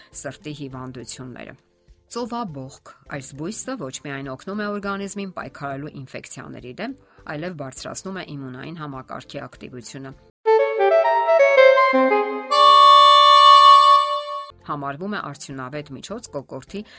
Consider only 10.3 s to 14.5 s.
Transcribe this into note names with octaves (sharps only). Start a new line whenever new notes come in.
A4
C#5
G4
E5
A#5
E5
C#5
C5
C6
C4
G#4
D5 C#6